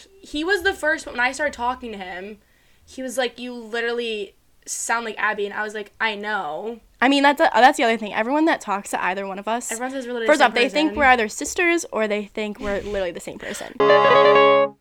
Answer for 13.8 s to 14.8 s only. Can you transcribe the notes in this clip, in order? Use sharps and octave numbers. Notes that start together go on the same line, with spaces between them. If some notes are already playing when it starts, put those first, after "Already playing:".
Already playing: C#3 G#3 C#4 G#4
D5
C#5
B4
C#5
D5
C#5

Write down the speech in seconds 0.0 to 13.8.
He was the first when I started talking to him. He was like, "You literally sound like Abby," and I was like, "I know." I mean, that's a, that's the other thing. Everyone that talks to either one of us, Everyone says we're first the off, they think we're either sisters or they think we're literally the same person.